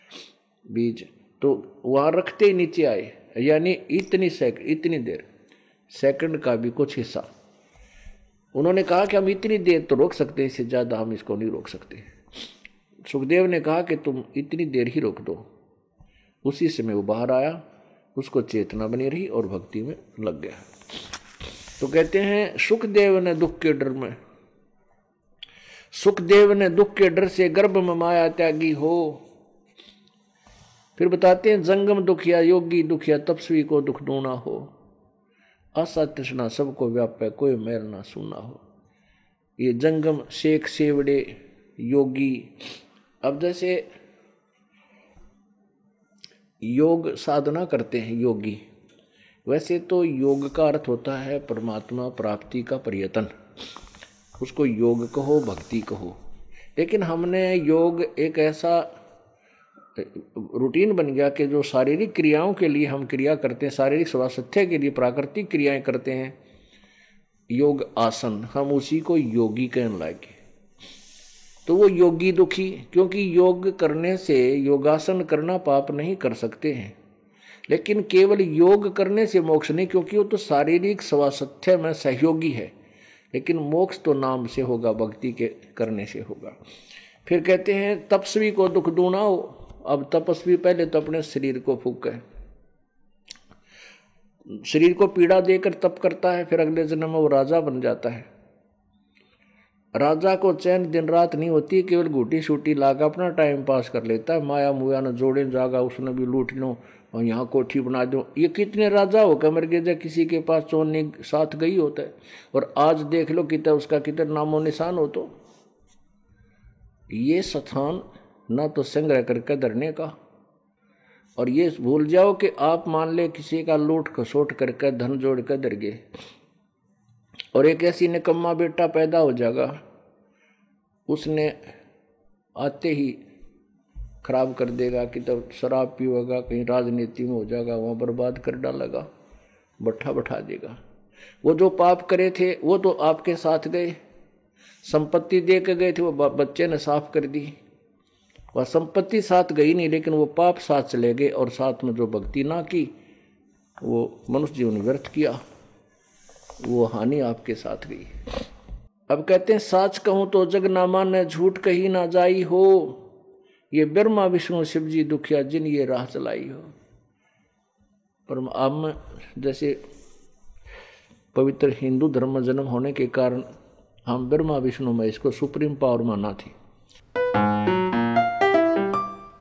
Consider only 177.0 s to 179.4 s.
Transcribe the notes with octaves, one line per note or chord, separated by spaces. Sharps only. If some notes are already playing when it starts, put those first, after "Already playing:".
B4
G#2
F#3
A#2
F5
G4
E4
G3
D6